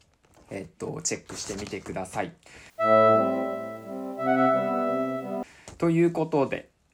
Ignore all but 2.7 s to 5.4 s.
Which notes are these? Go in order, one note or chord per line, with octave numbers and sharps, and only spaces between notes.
A2 E5
G3 C4
A2
G3 C4
C3 E5
F#5
E5
G3 B3
C3
G3 B3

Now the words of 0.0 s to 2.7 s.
えっ、と、チェックしてみてください。